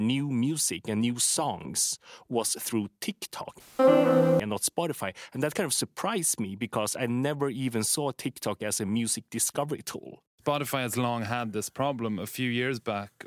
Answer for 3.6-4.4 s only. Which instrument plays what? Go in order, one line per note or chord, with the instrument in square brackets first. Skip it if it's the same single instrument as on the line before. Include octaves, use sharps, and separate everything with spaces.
[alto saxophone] C4
[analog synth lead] E3 [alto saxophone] D4
[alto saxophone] B3
C4
C4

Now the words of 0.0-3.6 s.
new music and new songs was through TikTok